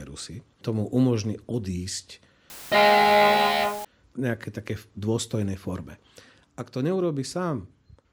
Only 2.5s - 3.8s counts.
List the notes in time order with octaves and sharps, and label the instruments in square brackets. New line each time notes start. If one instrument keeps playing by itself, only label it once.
[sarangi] G#3 [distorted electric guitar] D#5 F5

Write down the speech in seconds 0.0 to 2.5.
Rusi. Tomu umožní odísť